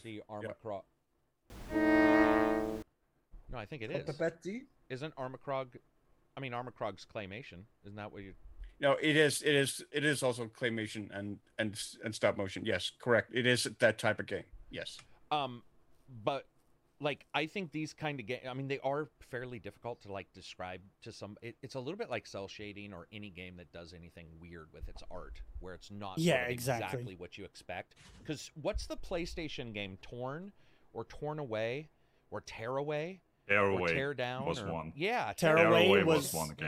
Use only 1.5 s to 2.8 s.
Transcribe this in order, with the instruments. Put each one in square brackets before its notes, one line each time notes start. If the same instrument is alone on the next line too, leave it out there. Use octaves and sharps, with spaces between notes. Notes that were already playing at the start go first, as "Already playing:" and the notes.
[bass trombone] A2 [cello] D#4